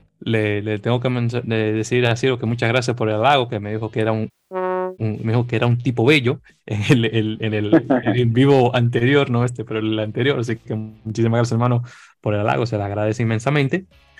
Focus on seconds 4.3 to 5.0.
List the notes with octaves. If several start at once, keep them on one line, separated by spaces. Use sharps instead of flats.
F#3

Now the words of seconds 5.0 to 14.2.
me dijo que era un tipo bello en el, en el, en vivo anterior, no este, pero el anterior. Así que muchísimas gracias, hermano, por el halago, se le agradece inmensamente.